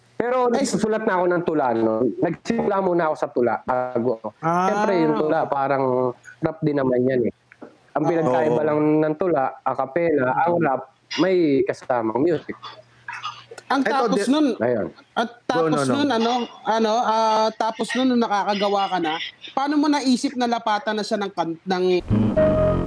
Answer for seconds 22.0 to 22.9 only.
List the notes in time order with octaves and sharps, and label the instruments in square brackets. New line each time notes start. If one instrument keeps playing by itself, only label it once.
[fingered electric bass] A2 G#3 A#3
[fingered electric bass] D2 G2 [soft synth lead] D#5
[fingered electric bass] F1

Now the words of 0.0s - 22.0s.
Pero nagsusulat na ako ng tula, no? Nagsimula muna ako sa tula. Bago. Ah. Siyempre, yung tula, parang rap din naman yan eh. Ang pinagkaiba Oo. lang ng tula, acapella, ang rap, may kasamang music. Ang Eto, tapos di- nun, Ayun. at tapos no, no. nun, ano, ano, ah, tapos nun, nung nakakagawa ka na, paano mo naisip na lapatan na siya ng, kan- ng